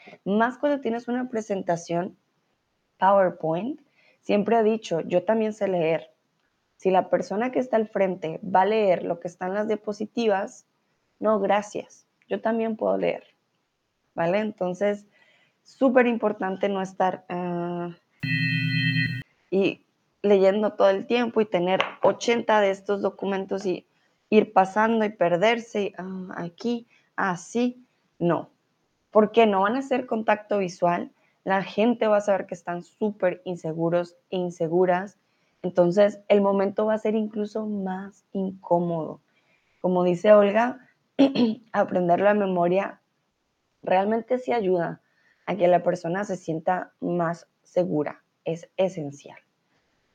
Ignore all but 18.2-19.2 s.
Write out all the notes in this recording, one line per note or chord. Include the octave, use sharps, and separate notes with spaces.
B2 D#3 E3 C4